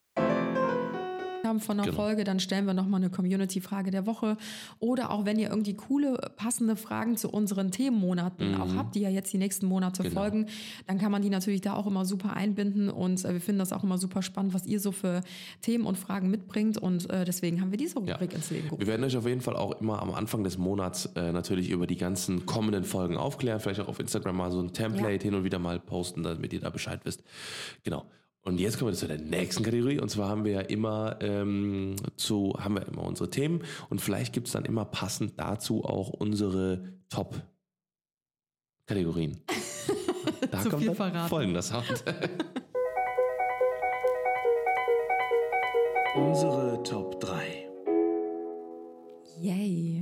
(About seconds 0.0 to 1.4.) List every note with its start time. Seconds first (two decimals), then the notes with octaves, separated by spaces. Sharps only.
0.16 F2 C3 E3 A3 C4 E5
0.29 D5
0.55 C5
0.62 A#4
0.69 B4
0.94 F#4
1.19 F#4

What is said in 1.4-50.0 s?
haben von einer Genau. Folge, dann stellen wir nochmal eine Community-Frage der Woche. Oder auch wenn ihr irgendwie coole, passende Fragen zu unseren Themenmonaten auch habt, die ja jetzt die nächsten Monate Mhm. Genau. folgen, dann kann man die natürlich da auch immer super einbinden. Und äh, wir finden das auch immer super spannend, was ihr so für Themen und Fragen mitbringt. Und äh, deswegen haben wir diese Ja. Rubrik ins Leben Wir gerufen. werden euch auf jeden Fall auch immer am Anfang des Monats äh, natürlich über die ganzen kommenden Folgen aufklären. Vielleicht auch auf Instagram mal so ein Template Ja. hin und wieder mal posten, damit ihr da Bescheid wisst. Genau. Und jetzt kommen wir zu der nächsten Kategorie. Und zwar haben wir ja immer ähm, zu, haben wir immer unsere Themen und vielleicht gibt es dann immer passend dazu auch unsere Top-Kategorien. Da Zu kommt viel dann verraten. folgender Sound. Unsere Top 3. Yay.